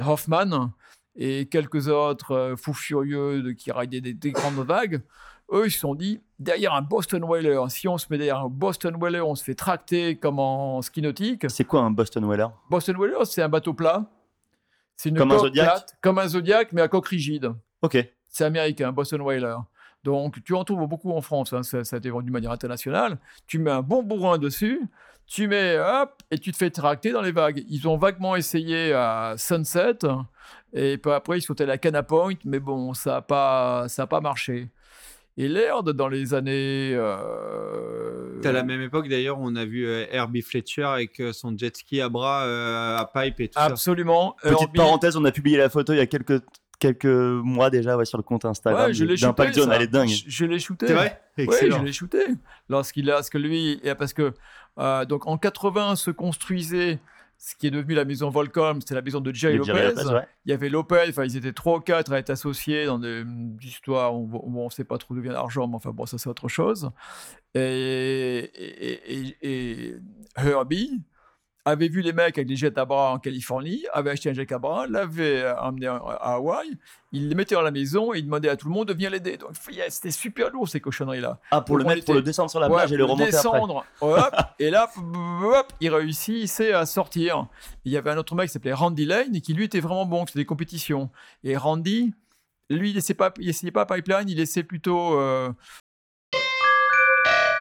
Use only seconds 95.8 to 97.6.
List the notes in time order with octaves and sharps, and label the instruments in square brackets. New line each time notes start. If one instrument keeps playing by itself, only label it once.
[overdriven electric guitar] C5
[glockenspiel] D6 G#6
F#6 A6 D7
[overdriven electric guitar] D#5 E5